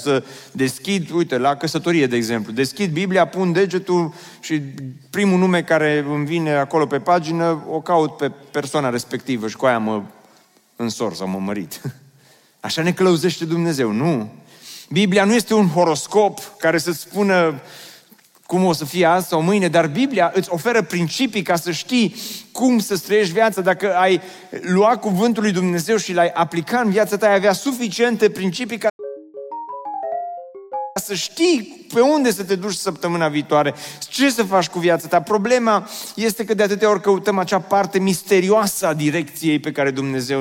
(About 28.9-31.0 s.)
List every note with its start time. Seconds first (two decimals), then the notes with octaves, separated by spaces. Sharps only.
28.99 G#4 C#5
29.16 D#4
29.34 G#4 C#5
29.51 D#4 A#5
29.68 G#4 B5
29.73 C#5
29.85 D#4 G#5
29.94 G5
30.03 G#4 E5
30.06 C#5
30.12 F5
30.20 G4
30.37 C5
30.55 G4
30.72 C5 G#5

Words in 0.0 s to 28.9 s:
Să deschid, uite, la căsătorie, de exemplu, deschid Biblia, pun degetul și primul nume care îmi vine acolo pe pagină, o caut pe persoana respectivă și cu aia mă însor sau mă mărit. Așa ne călăuzește Dumnezeu, nu? Biblia nu este un horoscop care să spună cum o să fie azi sau mâine, dar Biblia îți oferă principii ca să știi cum să trăiești viața. Dacă ai lua cuvântul lui Dumnezeu și l-ai aplica în viața ta, ai avea suficiente principii ca